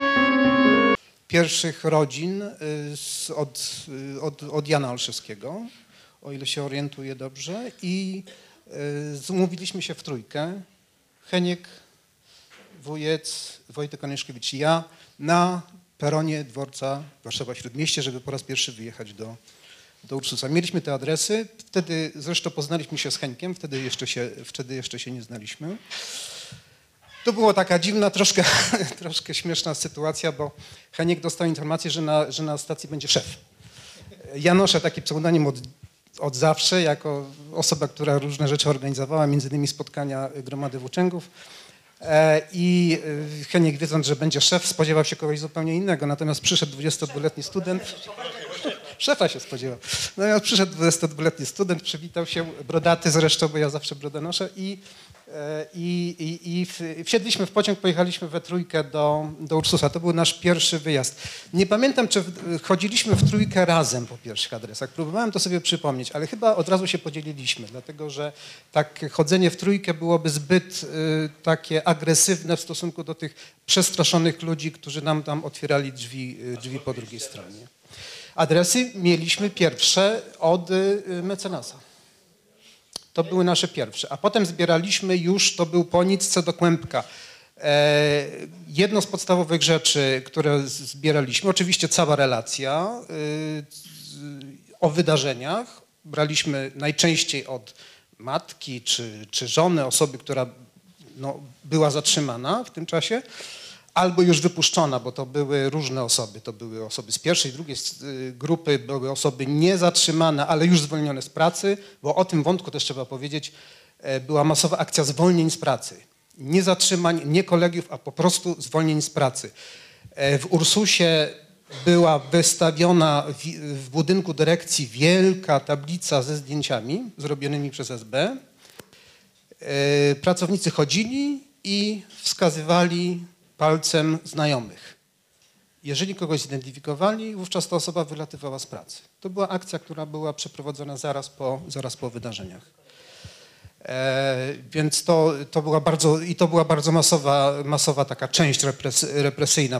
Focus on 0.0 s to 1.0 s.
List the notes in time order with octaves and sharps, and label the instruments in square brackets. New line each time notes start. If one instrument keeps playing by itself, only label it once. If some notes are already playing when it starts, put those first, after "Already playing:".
Already playing: [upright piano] C#4 [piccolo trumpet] C#5
[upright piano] C4
[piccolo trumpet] C#5
[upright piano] C4
G#3
A#3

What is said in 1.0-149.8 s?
pierwszych rodzin y, z, od, y, od, od Jana Olszewskiego, o ile się orientuję dobrze. I y, umówiliśmy się w trójkę. Heniek, Wujec, Wojtek Onyszkiewicz i ja na peronie dworca Warszawa Śródmieście, żeby po raz pierwszy wyjechać do, do Ursusa. Mieliśmy te adresy, wtedy zresztą poznaliśmy się z Henkiem, wtedy jeszcze się, wtedy jeszcze się nie znaliśmy. To była taka dziwna, troszkę, troszkę śmieszna sytuacja, bo Heniek dostał informację, że na, że na stacji będzie szef. Ja noszę taki pseudonim od, od zawsze, jako osoba, która różne rzeczy organizowała, między innymi spotkania Gromady Włóczęgów. E, I e, Heniek wiedząc, że będzie szef, spodziewał się kogoś zupełnie innego, natomiast przyszedł 22-letni student. Szefa się spodziewał. Natomiast przyszedł 22-letni student, przywitał się, brodaty zresztą, bo ja zawsze brodę noszę i, i, i, i w- wsiedliśmy w pociąg, pojechaliśmy we trójkę do, do Ursusa. To był nasz pierwszy wyjazd. Nie pamiętam, czy w- chodziliśmy w trójkę razem po pierwszych adresach. Próbowałem to sobie przypomnieć, ale chyba od razu się podzieliliśmy, dlatego że tak chodzenie w trójkę byłoby zbyt y, takie agresywne w stosunku do tych przestraszonych ludzi, którzy nam tam otwierali drzwi, y, drzwi po drugiej stronie. Adresy mieliśmy pierwsze od y, mecenasa. To były nasze pierwsze. A potem zbieraliśmy już, to był po nic co do kłębka. E, jedno z podstawowych rzeczy, które zbieraliśmy, oczywiście cała relacja y, o wydarzeniach. Braliśmy najczęściej od matki czy, czy żony, osoby, która no, była zatrzymana w tym czasie, albo już wypuszczona, bo to były różne osoby. To były osoby z pierwszej, drugiej y, grupy, były osoby niezatrzymane, ale już zwolnione z pracy, bo o tym wątku też trzeba powiedzieć, e, była masowa akcja zwolnień z pracy. Nie zatrzymań, nie kolegiów, a po prostu zwolnień z pracy. E, W Ursusie była wystawiona w, budynku dyrekcji wielka tablica ze zdjęciami zrobionymi przez SB. E, pracownicy chodzili i wskazywali palcem znajomych. Jeżeli kogoś zidentyfikowali, wówczas ta osoba wylatywała z pracy. To była akcja, która była przeprowadzona zaraz po, zaraz po wydarzeniach. E, więc to, to była bardzo, i to była bardzo masowa, masowa taka część repres, represyjna.